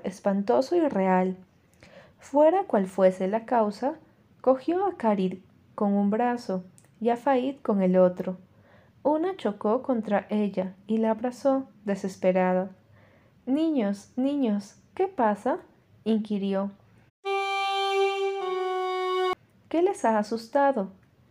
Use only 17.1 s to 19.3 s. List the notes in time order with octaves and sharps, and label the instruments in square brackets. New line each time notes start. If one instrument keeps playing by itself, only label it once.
[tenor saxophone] G4
F#4